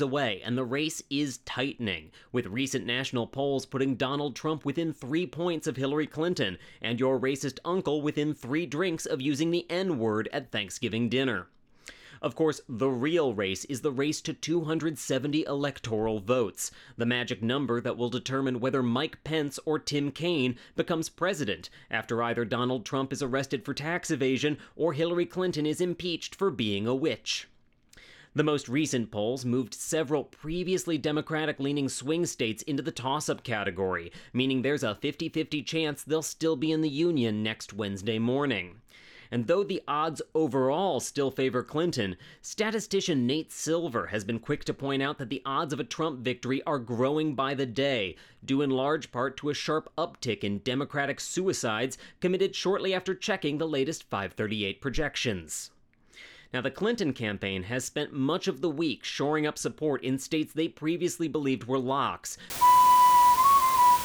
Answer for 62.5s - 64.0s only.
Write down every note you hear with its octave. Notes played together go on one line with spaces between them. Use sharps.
B5
C6
C#6
C6
B5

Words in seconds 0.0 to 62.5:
away, and the race is tightening, with recent national polls putting Donald Trump within three points of Hillary Clinton, and your racist uncle within three drinks of using the N word at Thanksgiving dinner. Of course, the real race is the race to 270 electoral votes, the magic number that will determine whether Mike Pence or Tim Kaine becomes president after either Donald Trump is arrested for tax evasion or Hillary Clinton is impeached for being a witch. The most recent polls moved several previously Democratic leaning swing states into the toss up category, meaning there's a 50 50 chance they'll still be in the Union next Wednesday morning. And though the odds overall still favor Clinton, statistician Nate Silver has been quick to point out that the odds of a Trump victory are growing by the day, due in large part to a sharp uptick in Democratic suicides committed shortly after checking the latest 538 projections. Now, the Clinton campaign has spent much of the week shoring up support in states they previously believed were locks,